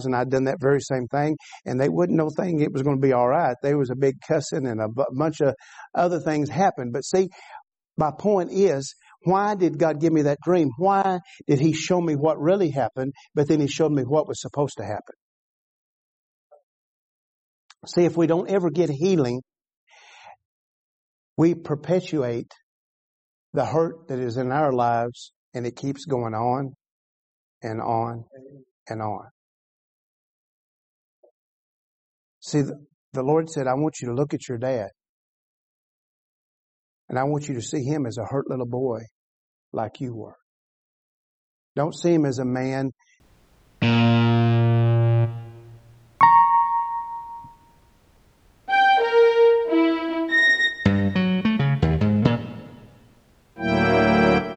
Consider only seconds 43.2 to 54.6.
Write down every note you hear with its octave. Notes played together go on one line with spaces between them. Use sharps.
A#2
A#5 C#6
G5
A#4
E4
A#6
G2
F#3
A3
C#3
D#2
G#2
A#2
D2 A2 F#3 A#3 E4 G5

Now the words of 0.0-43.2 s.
and I'd done that very same thing and they wouldn't know thing it was going to be alright. There was a big cussing and a b- bunch of other things happened. But see, my point is, why did God give me that dream? Why did He show me what really happened, but then He showed me what was supposed to happen? See, if we don't ever get healing, we perpetuate the hurt that is in our lives and it keeps going on and on and on. See, the, Lord said, I want you to look at your dad and I want you to see him as a hurt little boy like you were. Don't see him as a man